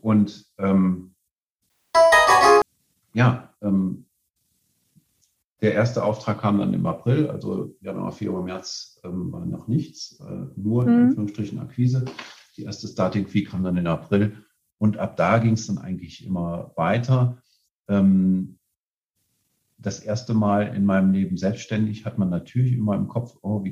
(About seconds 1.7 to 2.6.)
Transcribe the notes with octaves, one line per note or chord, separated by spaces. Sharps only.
E4
B4 D#5 G#5 A#5
D4 F#4 B4 C#5 G#5
C#4 F4 G#4 G#5